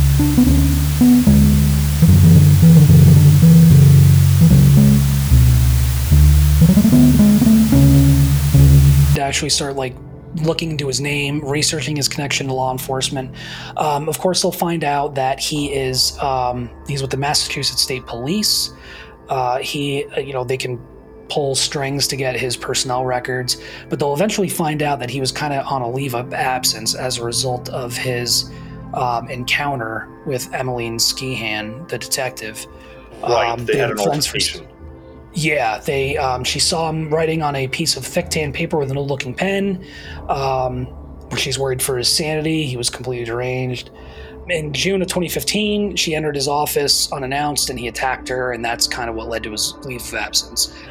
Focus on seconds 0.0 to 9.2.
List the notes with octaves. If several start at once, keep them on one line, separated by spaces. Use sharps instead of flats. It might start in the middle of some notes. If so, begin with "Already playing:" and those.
Already playing: C#2 C#3
D4
B3
D2 D3 C#4
B3
D2 D3 G#3
E3
F#2 D3 F#3
E3
D3
E3
D3
F#2 C#3 E3
E3
D3
E3
F#2 C#3
E3
C#2 C#3 F#3
G#3
C#2 B2
D2 D3
E3
F#3
G#3
A3
D2 D3 B3
A3
G#3
B3
A3
D2 C#3 C#4
D2 C#3 C#4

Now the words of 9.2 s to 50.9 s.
to actually start like looking into his name, researching his connection to law enforcement. Um, of course, they'll find out that he is um, he's with the Massachusetts State Police. Uh, he, uh, you know, they can pull strings to get his personnel records, but they'll eventually find out that he was kind of on a leave of absence as a result of his um, encounter with Emmeline Skehan, the detective. Right, um, they, they had an altercation. Yeah, they. Um, she saw him writing on a piece of thick tan paper with an old-looking pen. Um, she's worried for his sanity. He was completely deranged. In June of 2015, she entered his office unannounced, and he attacked her, and that's kind of what led to his leave of absence.